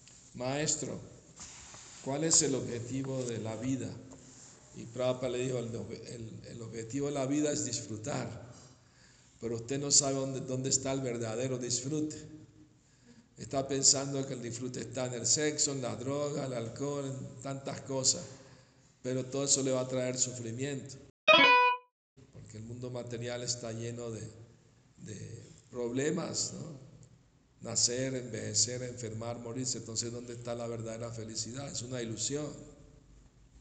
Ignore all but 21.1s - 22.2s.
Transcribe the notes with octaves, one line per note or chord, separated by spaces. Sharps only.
D#5
E4
C#4
B4